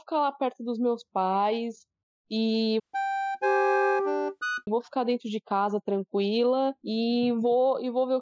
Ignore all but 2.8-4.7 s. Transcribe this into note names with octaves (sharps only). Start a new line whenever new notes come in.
G5
G4 C5 G#5
D4
D#6 F#6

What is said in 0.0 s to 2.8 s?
ficar lá perto dos meus pais, e